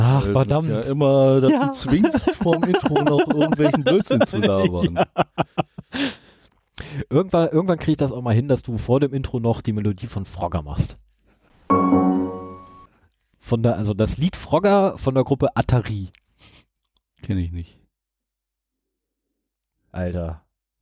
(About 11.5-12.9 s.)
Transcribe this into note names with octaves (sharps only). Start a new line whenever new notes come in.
F#2 C#6
F#2